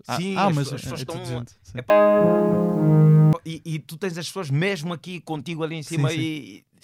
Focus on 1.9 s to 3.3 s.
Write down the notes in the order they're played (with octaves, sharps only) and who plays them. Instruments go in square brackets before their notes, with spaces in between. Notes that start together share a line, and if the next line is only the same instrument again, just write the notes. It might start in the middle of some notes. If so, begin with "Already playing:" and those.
Already playing: [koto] G#3 D#4 G#4
[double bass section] F3
D#3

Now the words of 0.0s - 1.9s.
Ah, Sim, ah, as mas pessoas- as pessoas é tudo estão- junto. sim.